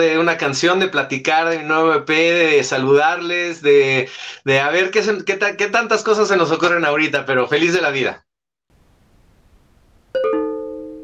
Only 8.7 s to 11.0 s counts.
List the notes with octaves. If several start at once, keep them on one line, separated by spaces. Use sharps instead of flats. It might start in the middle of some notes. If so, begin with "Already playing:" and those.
C5
A4
D#4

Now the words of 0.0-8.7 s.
de una canción, de platicar de mi nuevo EP, de saludarles, de, de a ver qué, qué, qué tantas cosas se nos ocurren ahorita, pero feliz de la vida.